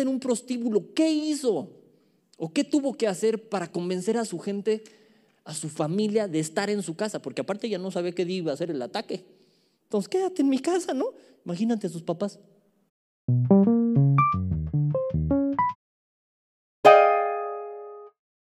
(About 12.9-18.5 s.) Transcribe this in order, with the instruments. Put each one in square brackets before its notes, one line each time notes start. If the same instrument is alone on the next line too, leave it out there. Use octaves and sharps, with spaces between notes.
[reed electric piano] B2
G3
A#3
C#3
D6
F#2
D#2
D3
C5
D#2
C#4
B5
[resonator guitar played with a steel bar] G#4 D5 D#5 F5 G5